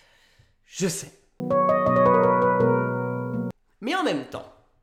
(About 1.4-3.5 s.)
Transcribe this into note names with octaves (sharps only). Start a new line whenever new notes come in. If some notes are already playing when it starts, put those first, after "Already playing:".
Already playing: D#3 F#3 B3
C#5
D#5
B2 F#3 B3 D#5
C#5
B4
A#4
B4
B4
B2 G#3 B3 A#4
F#3 A#3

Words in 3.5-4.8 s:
Mais en même temps,